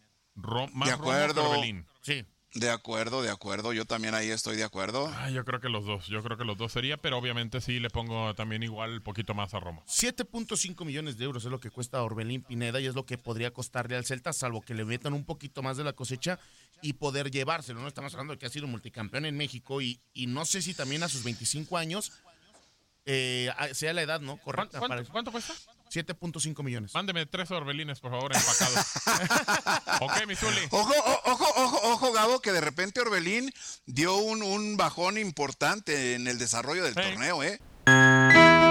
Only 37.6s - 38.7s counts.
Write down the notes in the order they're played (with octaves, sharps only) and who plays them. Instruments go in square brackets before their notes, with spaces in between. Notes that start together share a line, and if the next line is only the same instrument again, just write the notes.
[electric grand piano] C3 [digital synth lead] G#6
[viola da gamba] E2 E4 [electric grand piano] B6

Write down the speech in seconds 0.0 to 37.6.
Ro- más De Romo que acuerdo. Orbelín. Sí. De acuerdo, de acuerdo. Yo también ahí estoy de acuerdo. Ah, yo creo que los dos. Yo creo que los dos sería, pero obviamente sí le pongo también igual un poquito más a Roma. 7.5 millones de euros es lo que cuesta Orbelín Pineda y es lo que podría costarle al Celta, salvo que le metan un poquito más de la cosecha y poder llevárselo. No estamos hablando de que ha sido multicampeón en México y, y no sé si también a sus 25 años eh, sea la edad, ¿no? Correcta. ¿Cuánto, para- cuánto cuesta? 7.5 millones. Mándeme tres orbelines, por favor, empacados. ok, mi Zuli. Ojo, ojo, ojo, ojo, Gabo, que de repente Orbelín dio un, un bajón importante en el desarrollo del torneo, ¿eh?